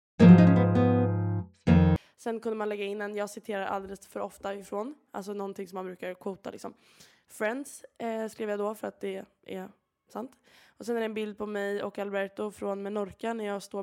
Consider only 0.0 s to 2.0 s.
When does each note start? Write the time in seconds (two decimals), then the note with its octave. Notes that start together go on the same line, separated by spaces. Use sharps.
0.19 G#2 F3 A#3
0.28 F#3
0.38 D#4
0.47 C#4
0.56 B3
0.75 B3
1.67 F2 D#3 A#3